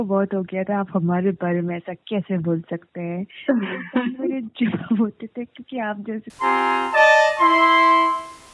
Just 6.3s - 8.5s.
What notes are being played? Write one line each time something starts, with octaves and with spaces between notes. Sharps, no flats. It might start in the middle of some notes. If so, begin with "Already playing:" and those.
C4 F4 G4 G#5 A#5 C6
D5 D#5 A5
E4 C6